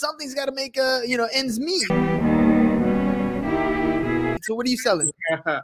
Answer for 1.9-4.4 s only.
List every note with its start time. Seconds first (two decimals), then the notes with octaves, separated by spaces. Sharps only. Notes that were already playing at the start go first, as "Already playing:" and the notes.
Already playing: E3 G3 B3 G4
2.18 D#2 D#3 G3 B3
2.79 B2 G3 C#4
3.42 D#3 A#3 E4 G4
4.02 B2 A#3 E4 G#4